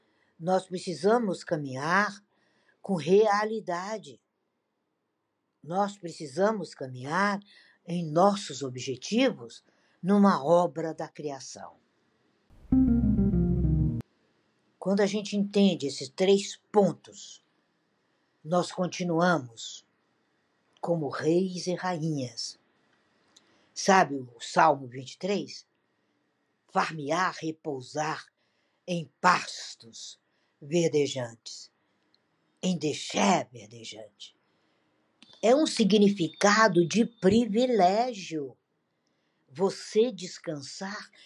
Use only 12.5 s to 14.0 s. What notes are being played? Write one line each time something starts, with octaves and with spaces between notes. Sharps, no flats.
C2 C4
C2 A#3
A#2 G#3
C2 G3
C2 F3
C2
F3
A#2 D#3
A#2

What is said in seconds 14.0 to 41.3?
Quando a gente entende esses três pontos, nós continuamos como reis e rainhas. Sabe o Salmo 23? Farmear, repousar em pastos verdejantes, em deixé verdejante. É um significado de privilégio. Você descansar